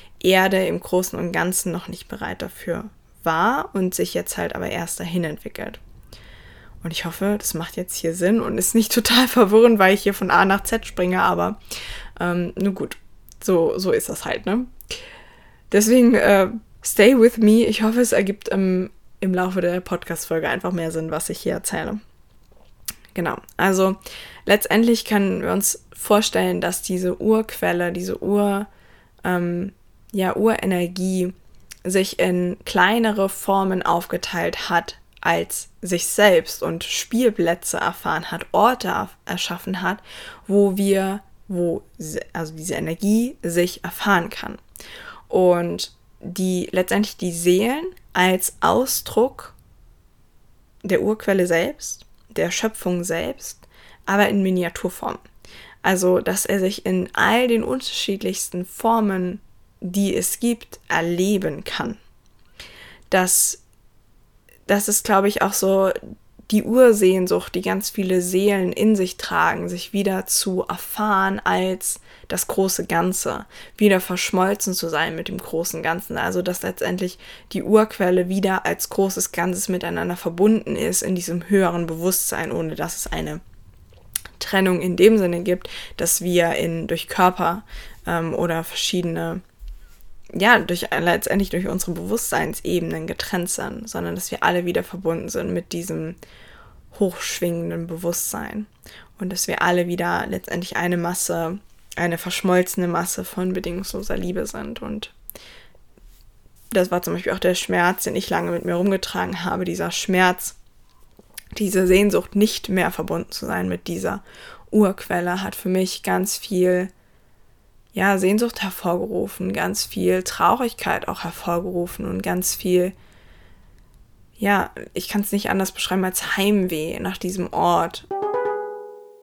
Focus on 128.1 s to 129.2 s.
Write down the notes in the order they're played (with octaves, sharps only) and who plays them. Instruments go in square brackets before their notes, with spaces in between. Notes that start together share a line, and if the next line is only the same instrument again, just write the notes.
[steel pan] G4
G#4
B4
G#4